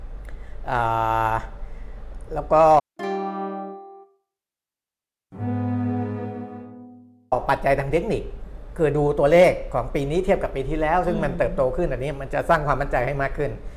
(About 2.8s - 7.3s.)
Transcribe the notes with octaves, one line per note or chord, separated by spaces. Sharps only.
G3 D#4 F4 G4
G#2 B3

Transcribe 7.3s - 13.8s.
ปัจจัยทางเทคนิคคือดูตัวเลขของปีนี้เทียบกับปีที่แล้ว ซึ่งมันเติบโตขึ้นอันนี้มันจะสร้างความมั่นใจให้มากขึ้น